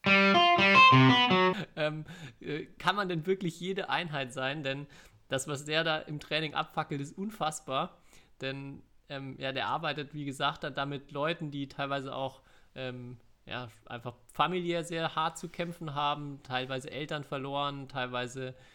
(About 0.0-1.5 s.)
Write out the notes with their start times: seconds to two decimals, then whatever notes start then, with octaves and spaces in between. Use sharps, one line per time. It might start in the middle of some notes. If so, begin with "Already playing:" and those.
0.06 G3
0.34 F4
0.58 G3
0.75 C5
0.92 C3
1.09 B3
1.31 F#3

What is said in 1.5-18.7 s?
ähm, äh, kann man denn wirklich jede Einheit sein? Denn das, was der da im Training abfackelt, ist unfassbar. Denn ähm, ja, der arbeitet, wie gesagt, da mit Leuten, die teilweise auch ähm, ja, einfach familiär sehr hart zu kämpfen haben, teilweise Eltern verloren, teilweise